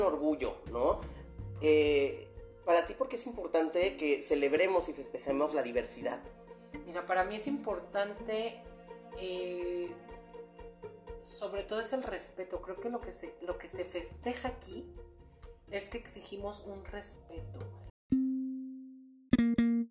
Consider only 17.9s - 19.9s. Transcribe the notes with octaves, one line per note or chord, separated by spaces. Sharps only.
C4
B3
A#3
A#3